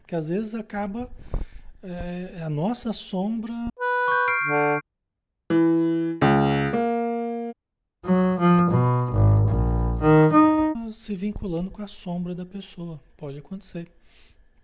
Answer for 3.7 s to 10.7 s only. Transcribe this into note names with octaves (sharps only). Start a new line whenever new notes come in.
B4
C#6 G6
F6 C7 D7
D3
E3
C#2
A#3
F#3
F3
B2
G#1
A#1
D#3
D#4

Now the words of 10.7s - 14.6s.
se vinculando com a sombra da pessoa. Pode acontecer.